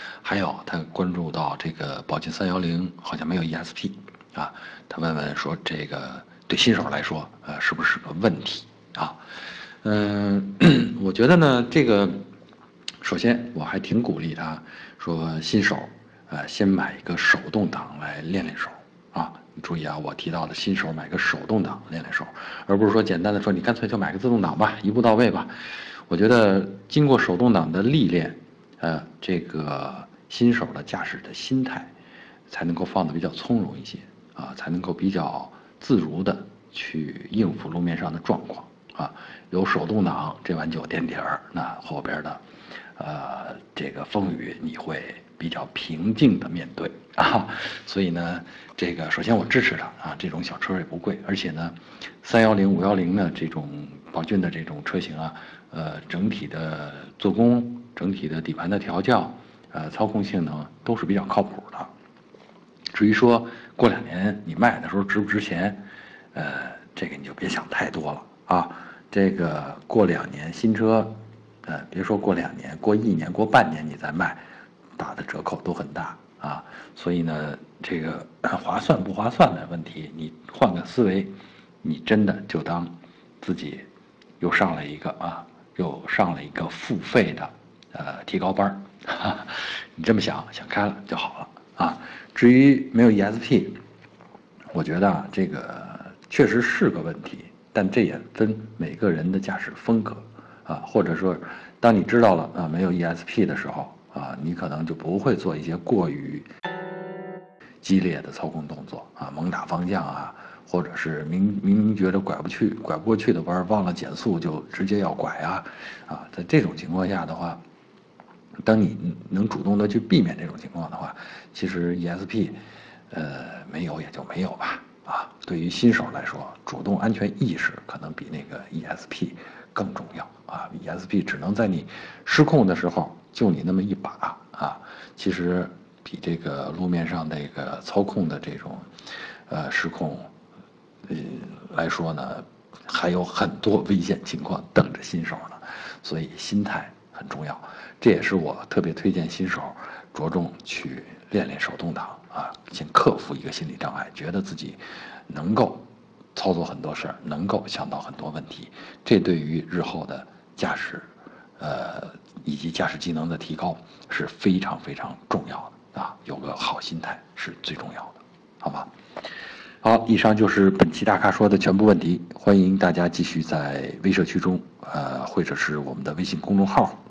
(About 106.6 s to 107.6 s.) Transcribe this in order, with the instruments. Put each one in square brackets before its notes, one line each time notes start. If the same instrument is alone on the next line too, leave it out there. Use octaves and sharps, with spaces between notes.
[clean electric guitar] E3 F#3 G3 A5